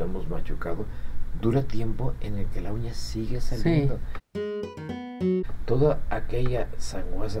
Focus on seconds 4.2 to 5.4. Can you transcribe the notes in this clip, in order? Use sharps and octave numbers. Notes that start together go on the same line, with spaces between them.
G#3
B4
D#3
B3
F#3